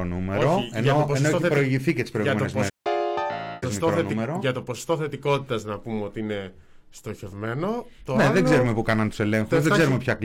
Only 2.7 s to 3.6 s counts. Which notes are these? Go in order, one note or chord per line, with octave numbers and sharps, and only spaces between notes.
F4 G#4 D5 F5 F#5
D5 G5 A5 D#6 A6
A1 F5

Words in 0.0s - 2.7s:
νούμερο. Όχι, για το ενώ, ενώ ποσοστό έχει θετι- προηγηθεί και τις για το προηγούμενες μέρες